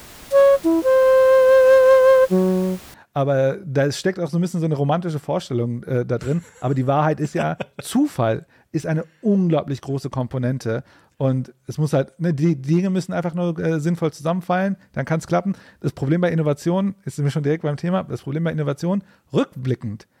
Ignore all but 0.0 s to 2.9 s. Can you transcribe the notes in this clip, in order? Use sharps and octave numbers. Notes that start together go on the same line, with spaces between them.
C#5
E4
C5
F#3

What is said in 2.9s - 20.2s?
aber da steckt auch so ein bisschen so eine romantische Vorstellung äh, da drin. Aber die Wahrheit ist ja, Zufall ist eine unglaublich große Komponente. Und es muss halt, ne, die, Dinge müssen einfach nur äh, sinnvoll zusammenfallen, dann kann es klappen. Das Problem bei Innovation, ist mir schon direkt beim Thema, das Problem bei Innovation, rückblickend